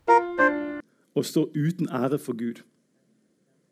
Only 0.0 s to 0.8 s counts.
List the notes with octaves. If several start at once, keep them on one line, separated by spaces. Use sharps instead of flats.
F4 A#4
D4 C5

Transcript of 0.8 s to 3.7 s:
og står uten ære for Gud.